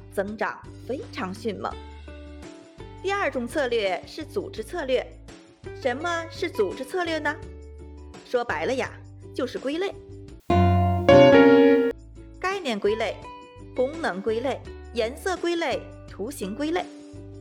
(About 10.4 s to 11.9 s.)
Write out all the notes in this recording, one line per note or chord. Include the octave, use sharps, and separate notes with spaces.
F#2 F4
C3 D4 F4 C#5
C4 C#4 A#4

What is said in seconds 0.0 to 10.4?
增长非常迅猛。第二种策略是组织策略。什么是组织策略呢？说白了呀，就是归类、